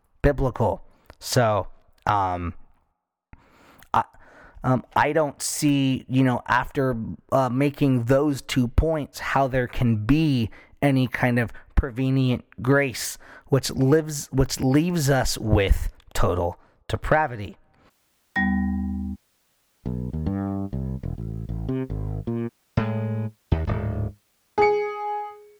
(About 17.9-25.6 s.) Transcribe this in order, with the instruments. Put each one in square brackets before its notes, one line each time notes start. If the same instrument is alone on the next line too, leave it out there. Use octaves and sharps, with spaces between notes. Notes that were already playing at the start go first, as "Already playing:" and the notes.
[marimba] D#2 G3 B3 A#6
[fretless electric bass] B1
D#2
G2
C2
E1
A1
A1
C3
G#1
A#2
[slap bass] A2 G#3
D#2
D1 G#2
[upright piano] G#4 C#7